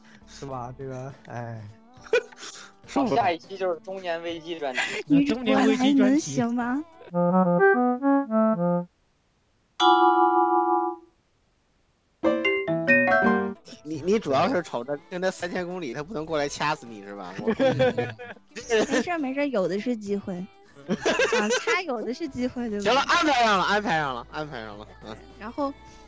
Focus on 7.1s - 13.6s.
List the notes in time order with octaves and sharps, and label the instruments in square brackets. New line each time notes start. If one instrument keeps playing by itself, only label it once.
[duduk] F3
F#3
F3
G4
B3
C#4
A3
F3
[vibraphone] E4 F4 F#5 G#5 B5 D6
[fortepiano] E4 C5 D5
[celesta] G4 C7 F7
[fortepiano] E3 [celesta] E5
[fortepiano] B2 [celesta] C#5 A#6 D#7
[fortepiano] C#5 E5 [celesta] F#5 G6
[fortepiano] G3 A#3 C6